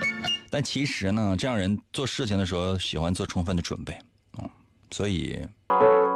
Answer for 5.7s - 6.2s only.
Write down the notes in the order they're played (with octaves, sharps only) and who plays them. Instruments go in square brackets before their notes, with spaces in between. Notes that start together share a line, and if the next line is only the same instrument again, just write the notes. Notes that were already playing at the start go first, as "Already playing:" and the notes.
Already playing: [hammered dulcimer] F#3 C#4 G#4 B4
[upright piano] A4 C#5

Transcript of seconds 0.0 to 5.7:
但其实呢，这样人做事情的时候喜欢做充分的准备啊，所以。